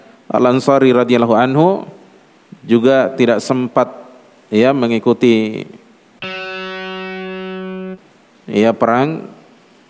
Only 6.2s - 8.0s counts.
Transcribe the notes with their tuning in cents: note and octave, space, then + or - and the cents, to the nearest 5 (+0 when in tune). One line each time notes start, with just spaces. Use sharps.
F#3 +25